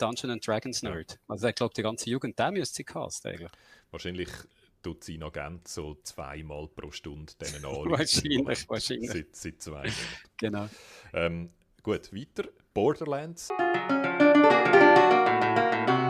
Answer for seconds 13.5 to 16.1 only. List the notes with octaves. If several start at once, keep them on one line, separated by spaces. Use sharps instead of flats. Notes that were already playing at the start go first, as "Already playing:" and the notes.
Already playing: F#4 G#4
F4
F#3
C#4
F3
D4
D4
A4
A#3 F#4 G#4
F3
F4 G4
D4
F#3 F#4
A#3
A2
A2
A#3
A2
C3 F#4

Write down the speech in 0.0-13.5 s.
Dungeons and Dragons Nerd. Also ich glaube, die ganze Jugend, der müsste sie casten eigentlich. Wahrscheinlich tut sein Agent so zweimal pro Stunde diesen anrufen. Wahrscheinlich, wahrscheinlich. Seit, seit zwei Monaten. Genau. Ähm, gut, weiter. Borderlands,